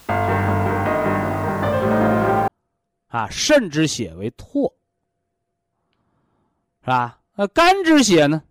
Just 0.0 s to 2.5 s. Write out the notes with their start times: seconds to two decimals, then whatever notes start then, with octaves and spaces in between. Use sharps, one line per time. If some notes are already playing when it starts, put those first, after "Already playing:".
0.09 G1 F5
0.28 G2 D#3
0.48 G1
0.66 G2 D#3
0.85 G1 D#5
1.05 G2 D#3
1.24 G1
1.43 D#3
1.48 G2
1.62 A1 D5
1.72 C5
1.82 A2 G3
1.91 D#4
2.01 A1 F4
2.13 F4
2.20 A2 G3
2.27 G4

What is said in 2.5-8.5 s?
啊，肾之血为唾，是吧？那肝之血呢？